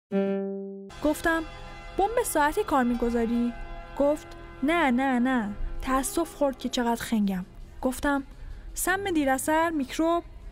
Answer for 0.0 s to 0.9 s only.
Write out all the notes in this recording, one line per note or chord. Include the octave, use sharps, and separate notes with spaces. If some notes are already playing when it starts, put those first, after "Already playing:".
G3